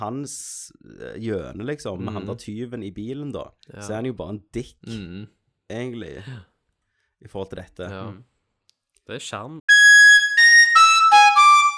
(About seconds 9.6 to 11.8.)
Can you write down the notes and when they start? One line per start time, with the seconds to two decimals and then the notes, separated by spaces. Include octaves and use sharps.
9.69 G#6
10.37 A#6
10.75 E6
11.12 G#5
11.36 D6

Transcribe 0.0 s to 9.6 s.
han s- eh, gjøner, liksom, med han der tyven i bilen, da, Ja. så er han jo bare en dick, Mm. egentlig, i forhold til dette. Ja. Det er skjerm,